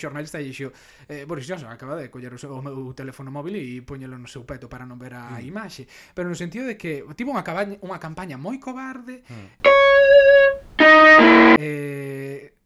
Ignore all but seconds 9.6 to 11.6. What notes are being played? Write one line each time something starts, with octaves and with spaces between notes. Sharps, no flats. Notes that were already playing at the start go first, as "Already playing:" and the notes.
C#5
D#4
A#3 E4